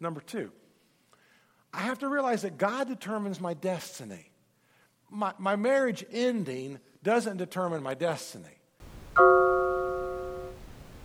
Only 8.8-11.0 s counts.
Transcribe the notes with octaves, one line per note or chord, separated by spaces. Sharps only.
F#4 C5 F5 C#6 D#6 F6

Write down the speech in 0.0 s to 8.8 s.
Number two, I have to realize that God determines my destiny. My, my marriage ending doesn't determine my destiny.